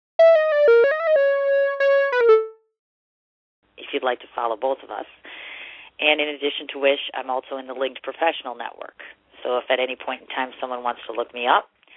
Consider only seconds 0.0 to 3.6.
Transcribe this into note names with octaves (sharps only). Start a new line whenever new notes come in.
E5
D#5
D5
A#4
C#5
D#5
E5
D#5
C#5
C#5
B4
A#4
A4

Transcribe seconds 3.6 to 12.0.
if you'd like to follow both of us. And in addition to which, I'm also in the Linked Professional Network. So if at any point in time someone wants to look me up,